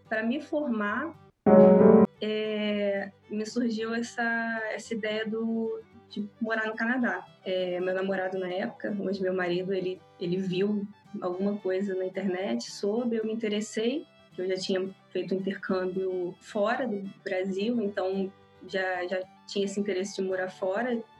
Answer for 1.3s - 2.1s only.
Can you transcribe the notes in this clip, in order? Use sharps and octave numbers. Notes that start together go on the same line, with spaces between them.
F#3 G#3
G3 A3